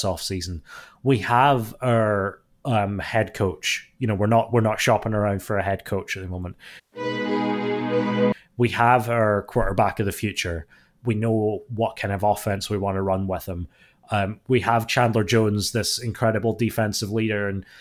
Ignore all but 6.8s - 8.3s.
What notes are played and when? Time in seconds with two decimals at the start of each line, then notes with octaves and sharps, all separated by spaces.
6.97 B2 G#3 D#4 B4
7.27 G#4
7.58 G#4
7.89 B4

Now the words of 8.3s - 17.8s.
We have our quarterback of the future. We know what kind of offense we want to run with him. Um, we have Chandler Jones, this incredible defensive leader, and